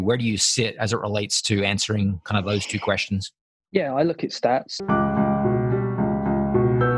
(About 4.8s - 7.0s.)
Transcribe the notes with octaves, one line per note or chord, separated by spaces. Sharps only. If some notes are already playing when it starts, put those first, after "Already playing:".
Already playing: G3
C#2 D6 F#6
C#2
B2
G3
C#2
C#2
B2
B3 E6 G6